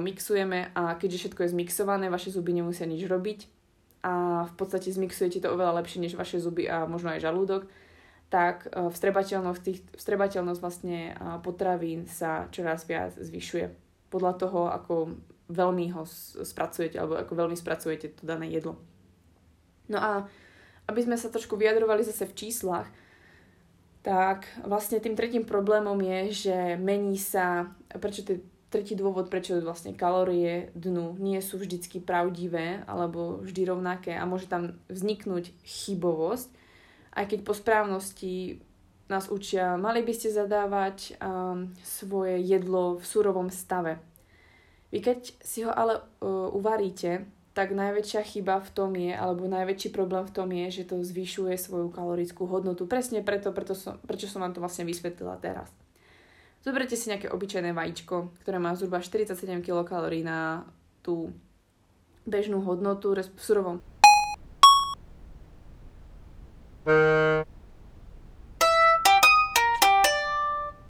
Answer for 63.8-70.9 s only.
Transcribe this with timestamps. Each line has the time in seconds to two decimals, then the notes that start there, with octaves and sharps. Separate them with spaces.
64.04 G#5
64.63 C#6
66.86 D#3
68.61 E5
69.05 G4
69.23 D#6
69.56 A#4
69.82 G4
70.04 D5